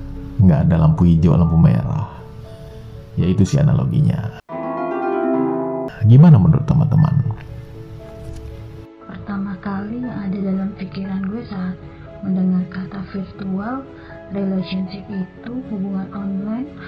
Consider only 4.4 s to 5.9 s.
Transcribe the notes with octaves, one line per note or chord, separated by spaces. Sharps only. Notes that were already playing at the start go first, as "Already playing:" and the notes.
F2 E3
C#4
F4
G4
F4
E4
C4
F2 C#3 E3